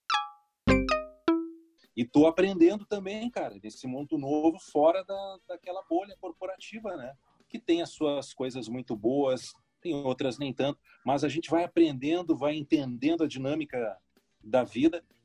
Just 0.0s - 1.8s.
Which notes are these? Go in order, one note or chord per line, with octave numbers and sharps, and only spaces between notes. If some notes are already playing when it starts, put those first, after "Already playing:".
G#5 D6 E6
G1 C4 G4 C5 D7
D#5 D#6
E4